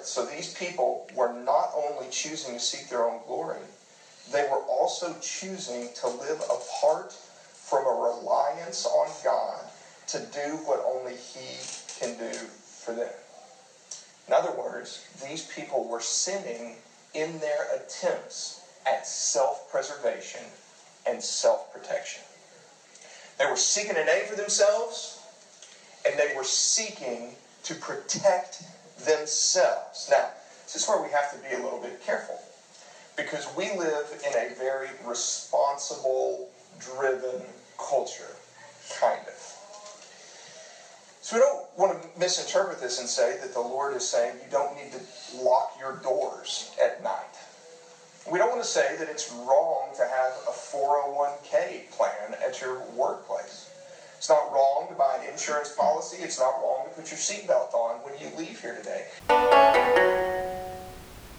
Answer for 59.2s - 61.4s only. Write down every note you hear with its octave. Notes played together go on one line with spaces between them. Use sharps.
B3 D4
A3 C#4
G3 B3
F#3